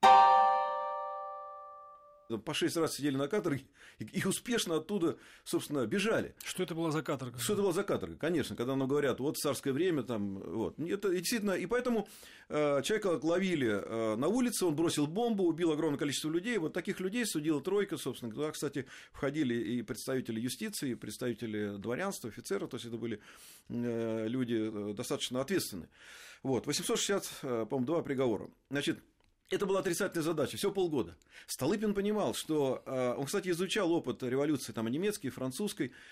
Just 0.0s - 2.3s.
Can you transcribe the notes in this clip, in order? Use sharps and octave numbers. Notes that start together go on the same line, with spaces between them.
C5 D5 G5 A#5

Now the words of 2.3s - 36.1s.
там по шесть раз сидели на каторге и, и успешно оттуда, собственно, бежали. Что это была за каторга? Что это была за каторга, конечно, когда нам говорят, вот царское время, там, вот, это действительно, и поэтому э, человека ловили, э, на улице, он бросил бомбу, убил огромное количество людей. Вот таких людей судила тройка, собственно. Туда, кстати, входили и представители юстиции, и представители дворянства, офицеры, то есть это были э, люди достаточно ответственные. Вот, 860, по-моему, два приговора. Значит, это была отрицательная задача, все полгода. Столыпин понимал, что э, он, кстати, изучал опыт революции там, немецкой, французской,